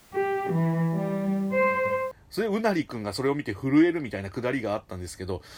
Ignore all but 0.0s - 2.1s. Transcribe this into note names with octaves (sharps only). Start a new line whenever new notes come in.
G4
E3
G3
C5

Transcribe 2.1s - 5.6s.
それ、うなりくんがそれを見て震えるみたいなくだりがあったんですけど、